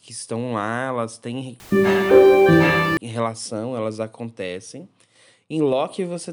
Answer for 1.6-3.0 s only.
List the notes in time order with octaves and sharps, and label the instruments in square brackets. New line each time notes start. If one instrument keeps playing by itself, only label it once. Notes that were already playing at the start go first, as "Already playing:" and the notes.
[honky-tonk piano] G3 [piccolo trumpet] D5
[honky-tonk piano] D4 G4 C5 [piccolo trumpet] G5
[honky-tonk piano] E3 [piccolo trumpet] D5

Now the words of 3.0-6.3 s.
relação, elas acontecem. Em Loki você